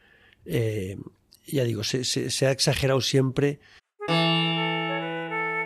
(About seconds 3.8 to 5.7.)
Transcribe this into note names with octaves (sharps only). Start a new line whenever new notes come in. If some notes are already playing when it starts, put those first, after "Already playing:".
G#4
E3 A4
A4
C#5
B4
A4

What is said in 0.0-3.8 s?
Eh, ya digo, se, ha exagerado siempre,